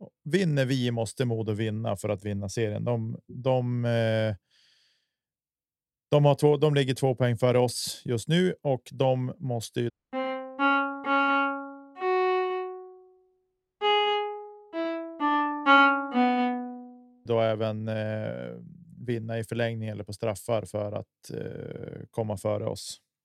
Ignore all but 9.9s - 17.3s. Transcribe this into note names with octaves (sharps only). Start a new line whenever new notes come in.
C4
C#4
C#4
F#4
G#4
E4
D4
C#4
B3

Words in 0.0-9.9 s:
Vinner vi måste Modo vinna för att vinna serien. De, de, eh, de, har två, de ligger två poäng före oss just nu och de måste ju